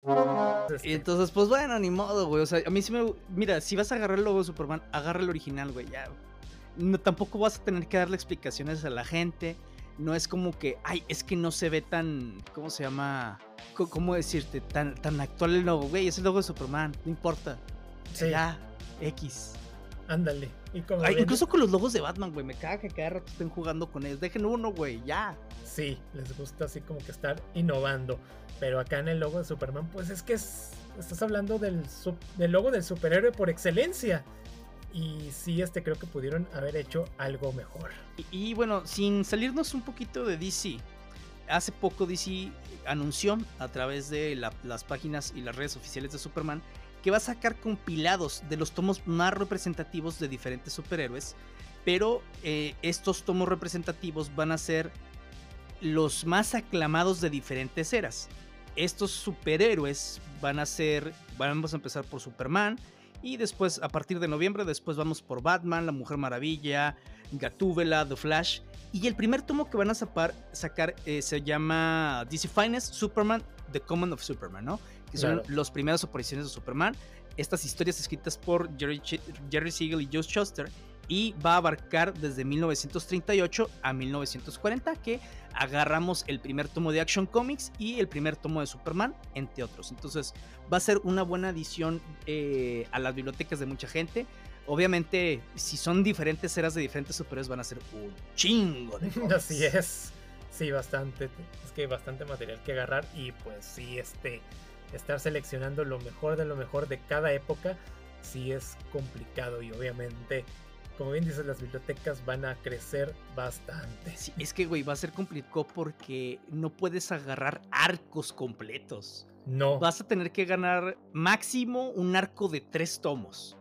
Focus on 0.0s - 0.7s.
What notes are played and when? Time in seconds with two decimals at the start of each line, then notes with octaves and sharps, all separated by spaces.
0.05 C#3
0.15 C4
0.24 C#3
0.33 G#3